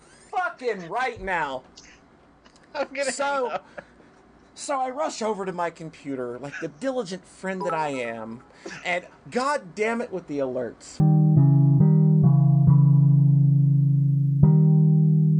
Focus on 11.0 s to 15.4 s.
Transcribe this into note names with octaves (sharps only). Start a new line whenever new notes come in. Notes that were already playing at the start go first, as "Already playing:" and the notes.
Already playing: D#3 G3
C#3 E3
D#3 G3
C#3 E3
C#3 E3
D#3 G3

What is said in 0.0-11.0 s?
fucking right now. I'm gonna So. So I rush over to my computer like the diligent friend that I am, and god damn it with the alerts.